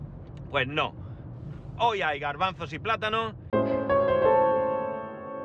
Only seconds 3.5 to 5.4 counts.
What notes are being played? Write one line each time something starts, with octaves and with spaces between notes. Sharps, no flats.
A2 G#3 C#4 C5
C5
C#5
C5
C5
A4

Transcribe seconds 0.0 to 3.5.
Pues no. Hoy hay garbanzos y plátano